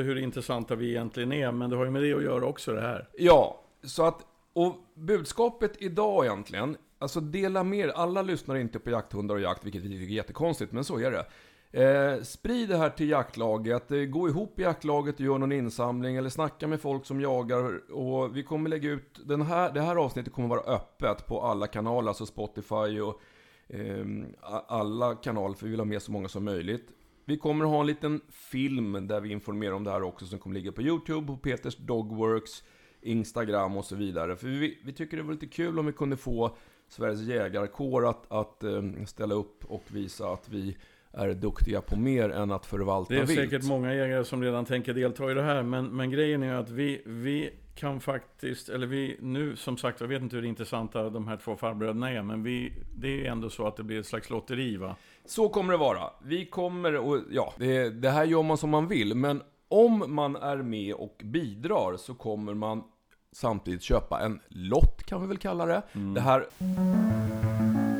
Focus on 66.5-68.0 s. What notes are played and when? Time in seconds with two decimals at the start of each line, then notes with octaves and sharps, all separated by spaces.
66.60 F#3
66.77 F#3
66.93 A3
67.09 A2
67.26 A2
67.42 A2
67.59 A3
67.75 C#4